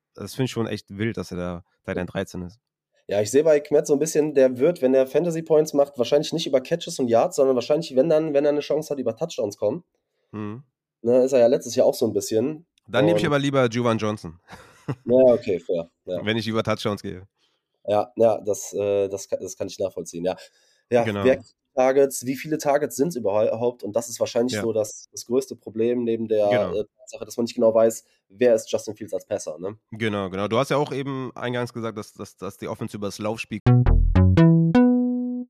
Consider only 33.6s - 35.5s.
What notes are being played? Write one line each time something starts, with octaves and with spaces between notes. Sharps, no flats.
B2
E1
F#2
E3
B3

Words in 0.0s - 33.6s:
das finde ich schon echt wild, dass er da Tight End 13 ist. Ja, ich sehe bei Kmet so ein bisschen, der wird, wenn er Fantasy Points macht, wahrscheinlich nicht über Catches und Yards, sondern wahrscheinlich, wenn dann, wenn er eine Chance hat, über Touchdowns kommen. Mhm. Ne, ist er ja letztes Jahr auch so ein bisschen. Dann nehme ich aber lieber Juwan Johnson. Ja, okay, fair. Ja. Wenn ich über Touchdowns gehe. Ja, ja, das, äh, das, kann, das kann ich nachvollziehen, ja. Ja, Genau. wer Targets, wie viele Targets sind es überhaupt? Und das ist wahrscheinlich Ja. so das, das größte Problem neben der Genau. äh, Tatsache, dass man nicht genau weiß, wer ist Justin Fields als Passer, ne? Genau, genau. Du hast ja auch eben eingangs gesagt, dass, dass, dass die Offense über das Laufspiel